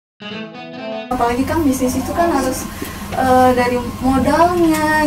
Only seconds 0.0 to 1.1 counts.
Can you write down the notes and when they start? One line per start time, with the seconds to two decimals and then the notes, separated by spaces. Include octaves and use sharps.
0.22 G#3
0.31 E3 A3
0.55 E3 B3
0.73 B3
0.78 A3 C4
0.92 B3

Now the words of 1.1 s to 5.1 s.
apalagi kan bisnis itu kan harus eh, dari modalnya